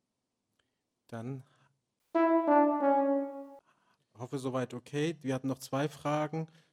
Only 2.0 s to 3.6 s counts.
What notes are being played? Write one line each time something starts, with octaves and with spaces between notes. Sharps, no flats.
E4
D4
C#4